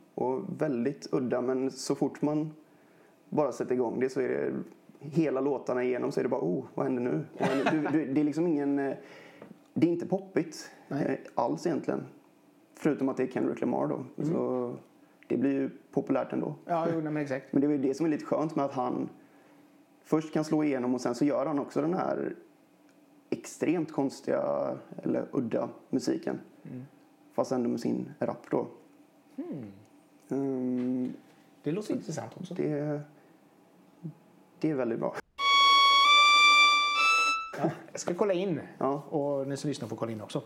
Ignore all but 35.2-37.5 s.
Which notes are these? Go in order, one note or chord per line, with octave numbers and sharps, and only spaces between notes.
C#6
D6
E6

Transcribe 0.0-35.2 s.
Och väldigt udda men så fort man bara sätter igång det så är det hela låtarna igenom så är det bara oh, vad händer nu? Vad händer? Du, du, det är liksom ingen, eh, det är inte poppigt Nej. eh, alls egentligen. Förutom att det är Kendrick Lamar då. Mm. Så det blir ju populärt ändå. Ja, jo, men exakt. Men det är ju det som är lite skönt med att han först kan slå igenom och sen så gör han också den här extremt konstiga eller udda musiken. Fast ändå med sin rap då. Mm, Det låter intressant också. det, det är väldigt bra.